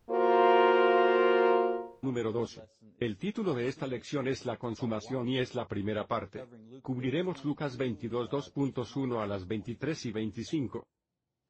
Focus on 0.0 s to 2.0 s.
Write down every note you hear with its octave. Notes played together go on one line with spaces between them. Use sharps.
A#3 F4 F#4 A4 A#4 C5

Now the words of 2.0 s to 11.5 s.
número 12. El título de esta lección es La consumación y es la primera parte. Cubriremos Lucas 22 2.1 a las 23 y 25.